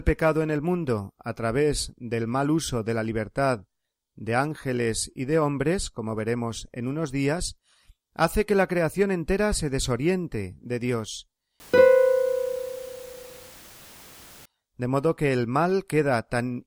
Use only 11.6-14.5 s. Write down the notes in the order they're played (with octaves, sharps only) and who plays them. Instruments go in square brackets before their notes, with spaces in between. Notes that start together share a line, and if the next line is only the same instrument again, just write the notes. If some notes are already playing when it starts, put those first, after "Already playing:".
[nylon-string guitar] B4 C5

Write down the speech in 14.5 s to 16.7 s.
de modo que el mal queda tan